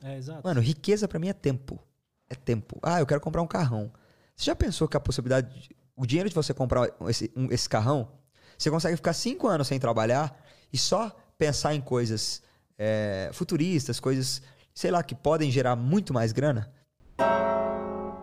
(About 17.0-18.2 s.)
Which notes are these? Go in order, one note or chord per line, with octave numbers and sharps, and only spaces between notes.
F2 F#3 G#3 E5 G5 A#5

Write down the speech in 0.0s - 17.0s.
É, exato. Mano, riqueza pra mim é tempo. É tempo. Ah, eu quero comprar um carrão. Você já pensou que a possibilidade. de- o dinheiro de você comprar esse, um- esse carrão, você consegue ficar cinco anos sem trabalhar e só pensar em coisas é, futuristas, coisas, sei lá, que podem gerar muito mais grana?